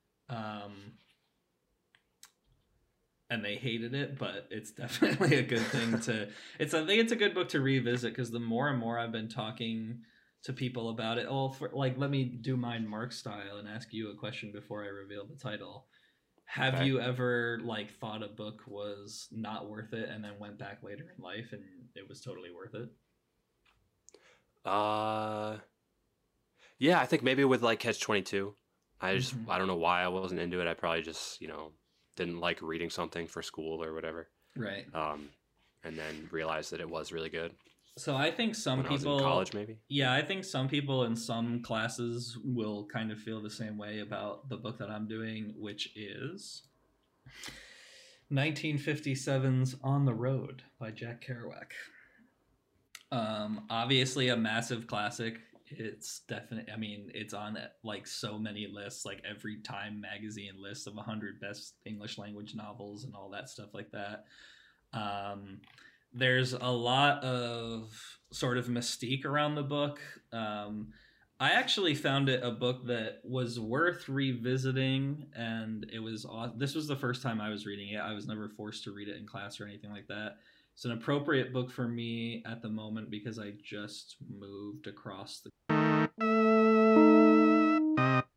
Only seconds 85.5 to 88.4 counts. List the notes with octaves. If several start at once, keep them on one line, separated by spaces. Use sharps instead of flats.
D#3 A3
A3 E5
D#4
C3 D#5